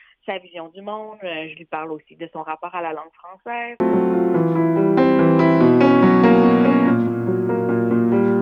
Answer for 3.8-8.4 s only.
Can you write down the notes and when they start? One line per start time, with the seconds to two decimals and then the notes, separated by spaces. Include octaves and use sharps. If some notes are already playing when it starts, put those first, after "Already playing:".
Already playing: F#3 A3 C4 F4
3.93 F#3
4.13 F4
4.34 E3
4.55 E4
4.76 G3
4.97 C4
5.19 E3
5.39 E4
5.60 B2
5.81 C#4
6.02 F#3
6.23 A#3
6.44 B2
6.65 C#4
6.86 A#2
7.07 A#2
7.27 F#3
7.49 A#3
7.69 A#2
7.91 A#2
8.12 G3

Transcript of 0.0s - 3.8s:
sa vision du monde. Euh, Je lui parle aussi de son rapport à la langue française.